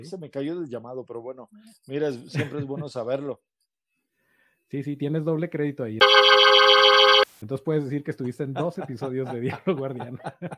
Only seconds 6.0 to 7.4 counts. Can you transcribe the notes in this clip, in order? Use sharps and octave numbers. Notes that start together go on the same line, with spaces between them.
G#4 C5 C#6 F#6 G6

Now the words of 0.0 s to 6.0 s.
se me cayó del llamado, pero bueno, mira, es- siempre es bueno saberlo. Sí, sí, tienes doble crédito ahí.